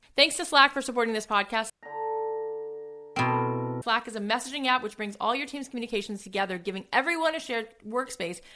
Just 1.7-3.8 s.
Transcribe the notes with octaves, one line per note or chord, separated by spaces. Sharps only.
D3 A#5
B2 C4 E4 A4 A#4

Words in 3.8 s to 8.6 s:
Slack is a messaging app which brings all your team's communications together, giving everyone a shared workspace